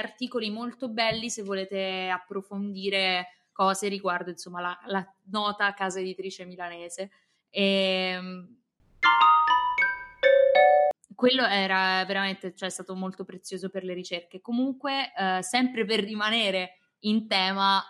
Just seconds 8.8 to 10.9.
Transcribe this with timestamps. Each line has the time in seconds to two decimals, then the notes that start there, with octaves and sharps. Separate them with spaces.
9.03 A#5 C6 D6 F6 A6 C7
9.21 A#5 D#6
9.48 B5 A6
9.78 G6 C#7
10.23 C5 C#5 A6 C#7
10.55 D5 F#5